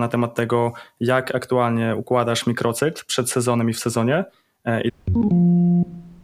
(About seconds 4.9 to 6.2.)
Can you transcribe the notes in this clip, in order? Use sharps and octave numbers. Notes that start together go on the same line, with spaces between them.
F#2
A#3
G#3
F3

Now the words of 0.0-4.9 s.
na temat tego, jak aktualnie układasz mikrocykl przed sezonem i w sezonie. E, I